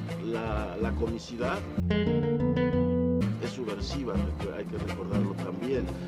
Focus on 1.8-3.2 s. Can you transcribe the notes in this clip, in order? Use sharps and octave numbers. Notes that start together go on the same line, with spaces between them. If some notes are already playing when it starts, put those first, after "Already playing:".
Already playing: F2
G#3
D3 A#3
A#3
F2 B3
B3
F2 B3